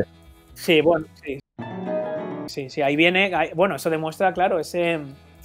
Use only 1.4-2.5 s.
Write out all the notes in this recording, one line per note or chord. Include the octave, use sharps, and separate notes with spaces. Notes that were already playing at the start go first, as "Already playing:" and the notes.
A#2 A#3 E4 C#5 A5
F#3 G3
B3 D#4 G#4 B4 D#5 F#5
D2 B3 A#4 D#5 G#5
D3 E3 F#3 A3 E4 G#4
B2 D3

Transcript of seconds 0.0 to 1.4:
eso. Sí, bueno, sí,